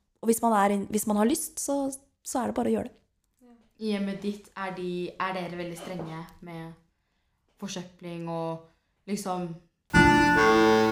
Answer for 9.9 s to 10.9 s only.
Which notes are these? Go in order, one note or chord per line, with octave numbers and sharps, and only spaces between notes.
D4 E4 F4
A2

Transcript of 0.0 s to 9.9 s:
og hvis, man er, hvis man har lyst, så, så er det bare å gjøre det. I hjemmet ditt, er, de, er dere veldig strenge med forsøpling og liksom